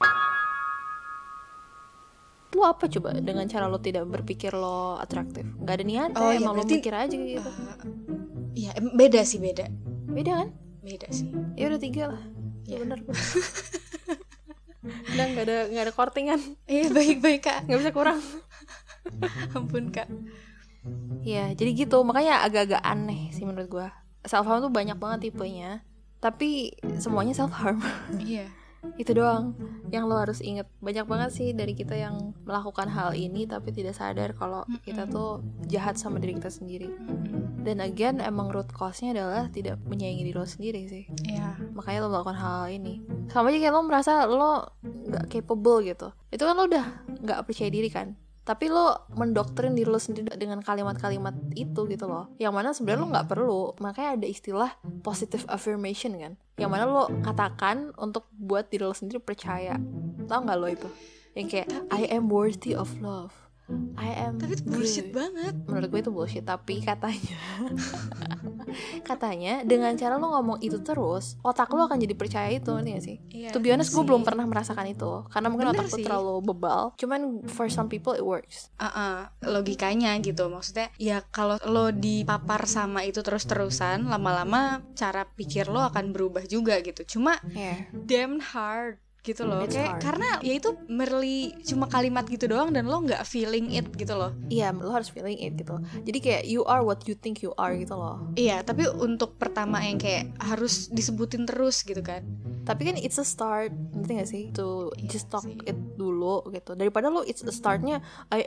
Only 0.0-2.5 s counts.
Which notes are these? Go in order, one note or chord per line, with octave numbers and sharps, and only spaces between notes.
C#6 D#6 F6 G#6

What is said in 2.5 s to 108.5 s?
lo apa coba dengan cara lo tidak berpikir lo atraktif? Gak ada niat, Oh, iya, emang lo berarti- mikir aja gitu. Eh, Iya beda sih beda, Beda kan? beda sih. Ya udah tiga lah. Ya Iya. bener. Udah nggak ada nggak ada kortingan, Iya baik-baik kak, nggak bisa kurang. ampun kak. Ya jadi gitu. Makanya agak-agak aneh sih menurut gue. Self harm tuh banyak banget tipenya, tapi semuanya self harm. Iya. itu doang yang lo harus inget banyak banget sih dari kita yang melakukan hal ini tapi tidak sadar kalau kita tuh jahat sama diri kita sendiri. Dan again emang root cause-nya adalah tidak menyayangi diri lo sendiri sih. Iya. makanya lo melakukan hal, ini. Sama aja kayak lo merasa lo nggak capable gitu. Itu kan lo udah nggak percaya diri kan tapi lo mendoktrin diri lo sendiri dengan kalimat-kalimat itu gitu loh. Yang mana sebenarnya lo nggak perlu. Makanya ada istilah positive affirmation kan. Yang mana lo katakan untuk buat diri lo sendiri percaya. Tau nggak lo itu? Yang kayak I am worthy of love I am Tapi itu bullshit banget. menurut gue itu bullshit tapi katanya katanya dengan cara lo ngomong itu terus otak lo akan jadi percaya itu ngerti gak sih? Iya to be honest gue belum pernah merasakan itu karena mungkin Bener otak sih. terlalu bebal. Cuman for some people it works. Uh-uh, logikanya gitu. Maksudnya ya kalau lo dipapar sama itu terus-terusan lama-lama cara pikir lo akan berubah juga gitu. Cuma yeah damn hard gitu loh. It's kayak hard. karena ya itu merely cuma kalimat gitu doang dan lo nggak feeling it gitu loh. Iya lo harus feeling it gitu. Jadi kayak you are what you think you are gitu loh. Iya tapi untuk pertama yang kayak harus disebutin terus gitu kan. Tapi kan it's a start ngerti gak sih? To Iya just talk sih. it dulu gitu. Daripada lo it's a startnya I